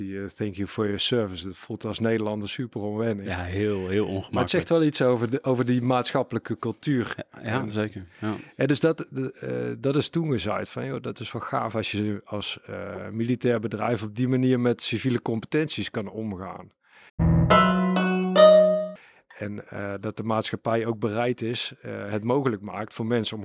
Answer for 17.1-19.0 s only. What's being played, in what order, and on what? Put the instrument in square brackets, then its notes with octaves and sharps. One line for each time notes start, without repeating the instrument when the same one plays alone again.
[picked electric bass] B1 E2 E3
[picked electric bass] F#3 [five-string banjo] F4 B4 E5
[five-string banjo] F#4
D5 D#5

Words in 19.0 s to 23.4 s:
En uh, dat de maatschappij ook bereid is, uh, het mogelijk maakt voor mensen om